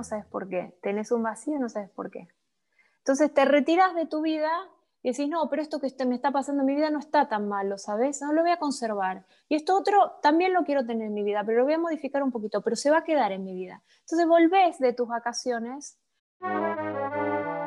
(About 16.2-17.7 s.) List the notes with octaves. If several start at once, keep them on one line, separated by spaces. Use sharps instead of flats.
G#2 F#4
D#4
E4
G#2 D#4
C#4
G#2 D4
E3